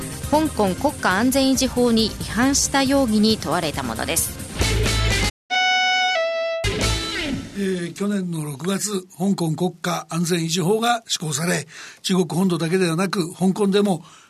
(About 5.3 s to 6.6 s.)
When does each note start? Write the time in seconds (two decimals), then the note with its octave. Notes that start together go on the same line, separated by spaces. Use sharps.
5.51 F#5
6.15 E5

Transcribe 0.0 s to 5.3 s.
香港国家安全維持法に違反した容疑に問われたものです